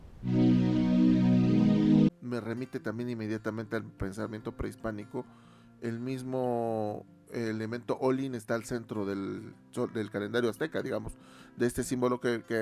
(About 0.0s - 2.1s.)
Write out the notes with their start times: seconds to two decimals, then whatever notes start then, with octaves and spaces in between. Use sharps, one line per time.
0.20 B2 F#3 B3 D#4
1.41 D#3 G#3 B3 D#4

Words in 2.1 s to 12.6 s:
me remite también inmediatamente al pensamiento prehispánico. El mismo elemento Olin está al centro del, del, calendario azteca, digamos, de este símbolo que,